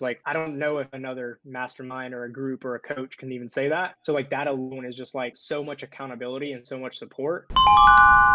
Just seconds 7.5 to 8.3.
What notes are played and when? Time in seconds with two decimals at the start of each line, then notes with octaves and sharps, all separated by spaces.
7.56 C6
7.67 G#5
7.77 D6
7.87 F#6
7.98 F#6